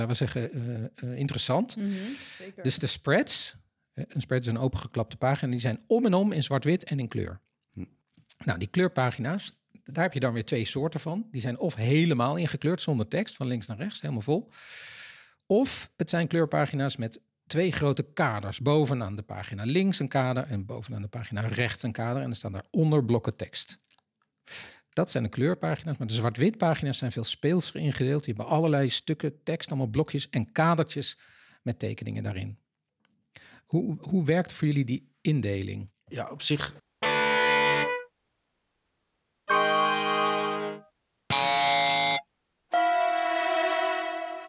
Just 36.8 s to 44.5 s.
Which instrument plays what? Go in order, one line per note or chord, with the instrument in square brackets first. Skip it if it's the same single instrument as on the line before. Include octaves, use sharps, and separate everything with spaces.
[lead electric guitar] A3 D4 [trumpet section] B4
[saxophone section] D#3 G#3 [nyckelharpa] D#5 G5 [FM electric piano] C6 C#6 G6
[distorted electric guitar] F5 G#5
[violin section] E4 F#4 E5 [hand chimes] F5